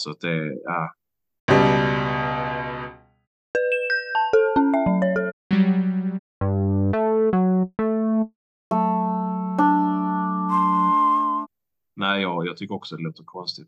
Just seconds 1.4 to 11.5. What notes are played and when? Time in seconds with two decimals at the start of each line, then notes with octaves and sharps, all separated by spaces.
1.48 C#2 B2 G3
3.55 B4
3.72 E7
3.90 G6
4.15 A5
4.33 A4
4.56 C#4
4.74 E5
4.86 F#3
5.02 C#5
5.16 A4
5.51 F#3 G3
6.41 G2
6.93 A3
7.33 F#3
7.79 A3
8.71 F#3 A3
9.58 D4
10.50 C6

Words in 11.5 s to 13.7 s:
nej, jag, jag tycker också det låter konstigt.